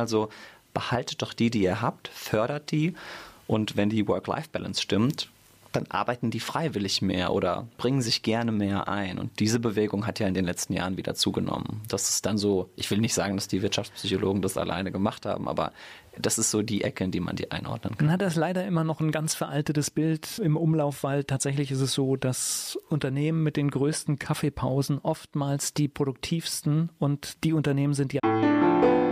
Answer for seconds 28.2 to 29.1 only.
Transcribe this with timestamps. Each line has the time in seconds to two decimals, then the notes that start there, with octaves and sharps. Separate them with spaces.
28.23 A2
28.43 D4
28.62 F3
28.82 B3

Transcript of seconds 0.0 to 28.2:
Also behaltet doch die, die ihr habt, fördert die. Und wenn die Work-Life-Balance stimmt, dann arbeiten die freiwillig mehr oder bringen sich gerne mehr ein. Und diese Bewegung hat ja in den letzten Jahren wieder zugenommen. Das ist dann so, ich will nicht sagen, dass die Wirtschaftspsychologen das alleine gemacht haben, aber das ist so die Ecke, in die man die einordnen kann. Hat das leider immer noch ein ganz veraltetes Bild im Umlauf, weil tatsächlich ist es so, dass Unternehmen mit den größten Kaffeepausen oftmals die produktivsten und die Unternehmen sind, die